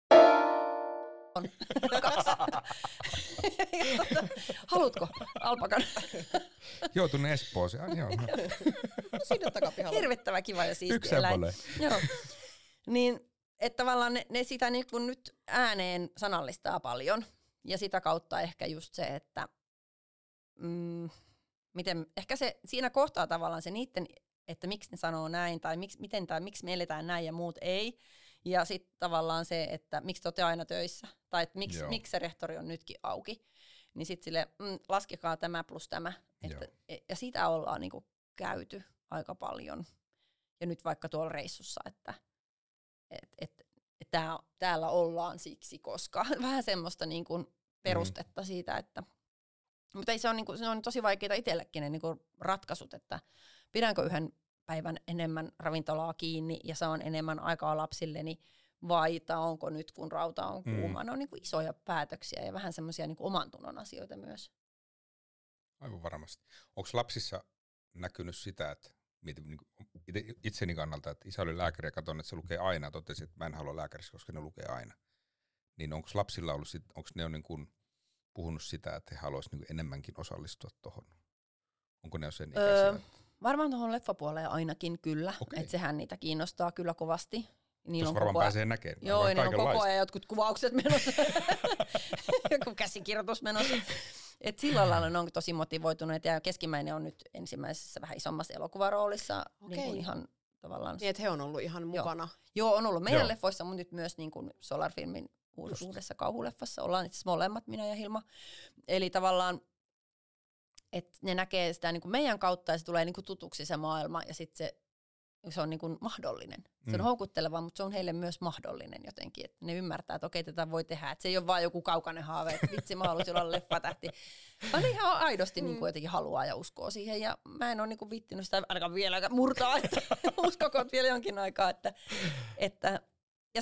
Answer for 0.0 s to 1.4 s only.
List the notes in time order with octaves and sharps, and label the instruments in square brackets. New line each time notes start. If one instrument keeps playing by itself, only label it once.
[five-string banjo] D4 D#4 F4 A#4 E5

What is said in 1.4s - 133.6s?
on kaksi. Tota, Haluatko alpakan? Joo, tuonne Espooseen. Ah, joo, no. Sinne takapihalla. Hirvittävä kiva ja siisti Yksi eläin. semmoinen. Joo. Niin, että tavallaan ne, ne sitä niin kuin nyt ääneen sanallistaa paljon. Ja sitä kautta ehkä just se, että mm, miten, ehkä se siinä kohtaa tavallaan se niiden, että miksi ne sanoo näin, tai miksi, miten tai miksi me eletään näin ja muut ei. Ja sitten tavallaan se, että miksi te olette aina töissä, tai että miksi, Joo. miksi se rehtori on nytkin auki. Niin sitten sille, mm, laskekaa tämä plus tämä. Että, Joo. ja sitä ollaan niinku käyty aika paljon. Ja nyt vaikka tuolla reissussa, että et, et, et tää, täällä ollaan siksi, koska vähän semmoista niin kuin perustetta mm. siitä, että mutta ei se on, niin kuin, se on tosi vaikeita itsellekin ne niin kuin ratkaisut, että pidänkö yhden päivän enemmän ravintolaa kiinni ja saan enemmän aikaa lapsilleni vai onko nyt kun rauta on Mm. kuuma. Mm. Ne on niin kuin isoja päätöksiä ja vähän semmoisia niin oman tunnon asioita myös. Aivan varmasti. Onko lapsissa näkynyt sitä, että mietin niin itseni kannalta, että isä oli lääkäri ja katson, että se lukee aina. Totesin, että mä en halua lääkäriksi, koska ne lukee aina. Niin onko lapsilla ollut, sit, onko ne on niin kuin puhunut sitä, että he haluaisivat niin enemmänkin osallistua tuohon? Onko ne jo sen? Öö, varmaan tuohon leffapuoleen ainakin kyllä, Okei. että sehän niitä kiinnostaa kyllä kovasti. Niillä on varmaan koko ajan- pääsee näkemään. Joo, niillä on koko ajan jotkut kuvaukset menossa. Joku käsikirjoitus menossa. Et sillä lailla ne on tosi motivoituneet ja keskimmäinen on nyt ensimmäisessä vähän isommassa elokuvaroolissa. Niin kuin ihan tavallaan. Niin, että he on ollut ihan mukana. Joo, on ollut meidän Joo. leffoissa, mutta nyt myös niin kuin Solar-filmin uud- uudessa kauhuleffassa. Ollaan itse molemmat, minä ja Hilma. Eli tavallaan, että ne näkee sitä niin kuin meidän kautta ja se tulee niin kuin tutuksi se maailma ja sitten se, se on niin kuin mahdollinen. Se on Mm. houkutteleva, mutta se on heille myös mahdollinen jotenkin. Että ne ymmärtää, että okei, tätä voi tehdä. Että se ei ole vaan joku kaukainen haave, että vitsi, mä haluaisin olla leffatähti. Vaan ihan aidosti niin kuin jotenkin haluaa ja uskoo siihen. Ja mä en ole niin kuin vittinyt sitä ainakaan vielä murtaa, että uskokoot vielä jonkin aikaa. Että, että, ja